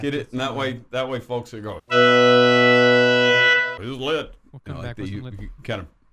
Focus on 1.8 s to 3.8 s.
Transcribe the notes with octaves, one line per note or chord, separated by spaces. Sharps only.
B2 B4 E5